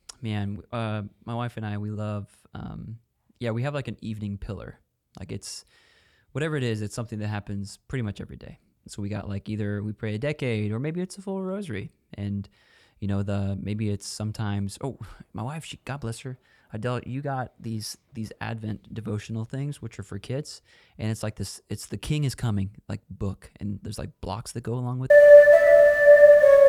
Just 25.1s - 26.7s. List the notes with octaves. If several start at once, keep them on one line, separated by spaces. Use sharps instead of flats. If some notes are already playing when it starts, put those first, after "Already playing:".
Already playing: D5
E5
D5
C#5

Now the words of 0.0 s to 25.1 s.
man. Uh, my wife and I, we love. Um, yeah, we have like an evening pillar. Like it's whatever it is. It's something that happens pretty much every day. So we got like either we pray a decade or maybe it's a full rosary, and you know the maybe it's sometimes. Oh, my wife, she God bless her. Adele, you got these these Advent devotional things which are for kids, and it's like this. It's the King is coming like book, and there's like blocks that go along with